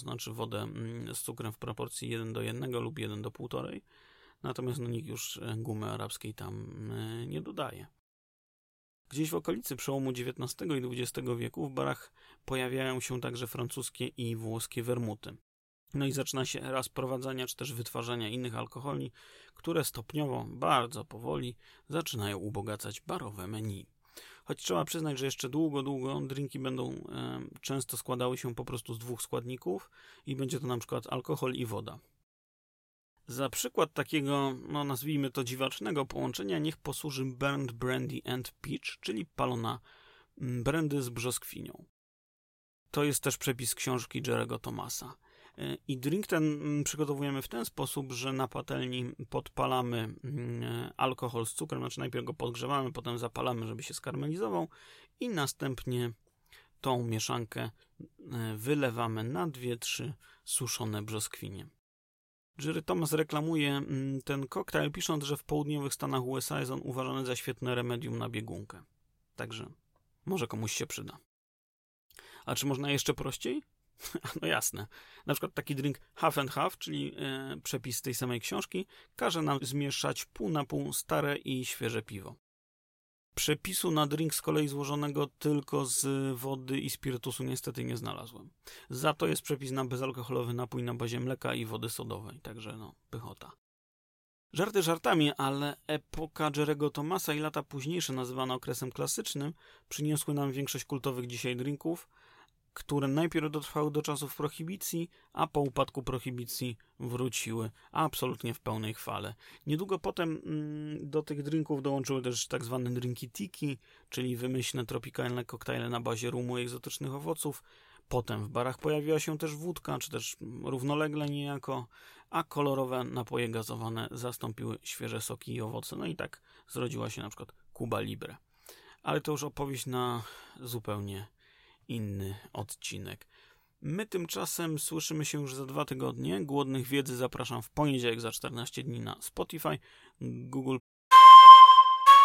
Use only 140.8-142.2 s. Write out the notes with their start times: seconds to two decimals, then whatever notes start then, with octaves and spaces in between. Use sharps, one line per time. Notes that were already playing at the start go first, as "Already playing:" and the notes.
141.12 C6
142.07 C#6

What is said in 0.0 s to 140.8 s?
znaczy wodę mm, z cukrem w proporcji 1 do 1 lub 1 do 1,5. Natomiast no, nikt już e, gumy arabskiej tam e, nie dodaje. Gdzieś w okolicy przełomu XIX i XX wieku w barach pojawiają się także francuskie i włoskie wermuty. No i zaczyna się era sprowadzania czy też wytwarzania innych alkoholi, które stopniowo, bardzo powoli zaczynają ubogacać barowe menu. Choć trzeba przyznać, że jeszcze długo, długo drinki będą e, często składały się po prostu z dwóch składników i będzie to na przykład alkohol i woda. Za przykład takiego, no nazwijmy to dziwacznego połączenia, niech posłuży Burned Brandy and Peach, czyli palona brandy z brzoskwinią. To jest też przepis książki Jerego Thomasa. I drink ten mm, przygotowujemy w ten sposób, że na patelni podpalamy mm, alkohol z cukrem, znaczy najpierw go podgrzewamy, potem zapalamy, żeby się skarmelizował i następnie tą mieszankę e, wylewamy na dwie, trzy suszone brzoskwinie. Jerry Thomas reklamuje mm, ten koktajl, pisząc, że w południowych Stanach USA jest on uważany za świetne remedium na biegunkę. Także może komuś się przyda. A czy można jeszcze prościej? No jasne. Na przykład taki drink half and half, czyli e, przepis tej samej książki, każe nam zmieszać pół na pół stare i świeże piwo. Przepisu na drink z kolei złożonego tylko z wody i spirytusu niestety nie znalazłem. Za to jest przepis na bezalkoholowy napój na bazie mleka i wody sodowej, także no, pychota. Żarty żartami, ale epoka Jerego Thomasa i lata późniejsze, nazywane okresem klasycznym, przyniosły nam większość kultowych dzisiaj drinków, które najpierw dotrwały do czasów prohibicji, a po upadku prohibicji wróciły absolutnie w pełnej chwale. Niedługo potem mm, do tych drinków dołączyły też tak zwane drinki tiki, czyli wymyślne tropikalne koktajle na bazie rumu i egzotycznych owoców. Potem w barach pojawiła się też wódka, czy też równolegle niejako, a kolorowe napoje gazowane zastąpiły świeże soki i owoce. No i tak zrodziła się na przykład Cuba Libre. Ale to już opowieść na zupełnie inny odcinek. My tymczasem słyszymy się już za dwa tygodnie. Głodnych wiedzy zapraszam w poniedziałek za 14 dni na Spotify, Google